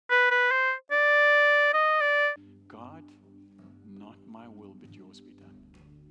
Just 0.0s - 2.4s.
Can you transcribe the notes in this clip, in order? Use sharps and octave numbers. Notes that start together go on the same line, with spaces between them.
B4
B4
C5
D5
D#5
D5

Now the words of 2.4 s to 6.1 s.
God, not my will, but yours be done.